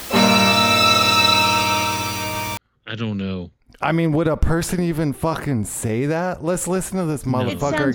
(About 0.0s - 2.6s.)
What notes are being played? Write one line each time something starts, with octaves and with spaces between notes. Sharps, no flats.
G2 A#2 D#4 D6 E6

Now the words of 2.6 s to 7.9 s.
I don't know. I mean, would a person even fucking say that? Let's listen to this motherfucker It sounds again.